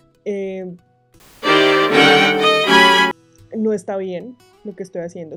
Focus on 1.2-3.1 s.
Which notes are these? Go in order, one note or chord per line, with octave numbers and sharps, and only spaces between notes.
D#3 E4 G4 C5 D5
D3 D#3 G3 C#4 F#5 G5
A4 D#5
F#3 A3 C#4 G4 G#5 B5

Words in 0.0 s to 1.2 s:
eh,